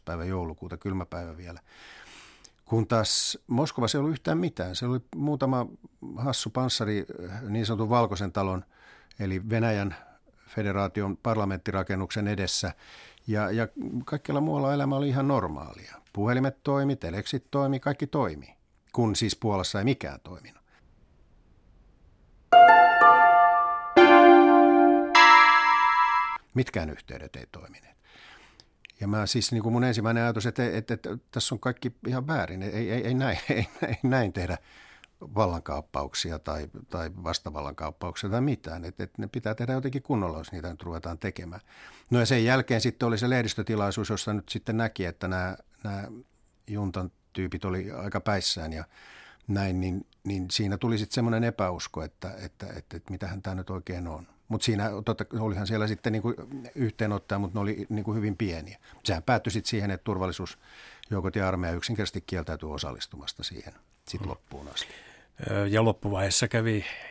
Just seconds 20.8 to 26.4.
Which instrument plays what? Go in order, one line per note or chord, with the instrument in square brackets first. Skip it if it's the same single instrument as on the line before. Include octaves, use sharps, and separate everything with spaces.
[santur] F5
A5
D5
[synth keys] D4 F4 G5
A#5 B5 D6 E6 G#6 C7